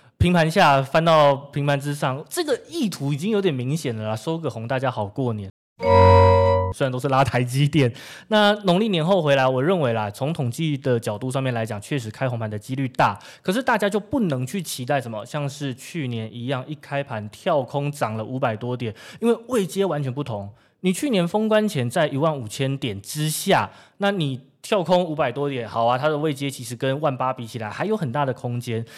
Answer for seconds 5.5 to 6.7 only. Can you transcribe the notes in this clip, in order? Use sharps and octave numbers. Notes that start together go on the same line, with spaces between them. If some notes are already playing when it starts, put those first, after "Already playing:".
F#2 A#3 C#5 B5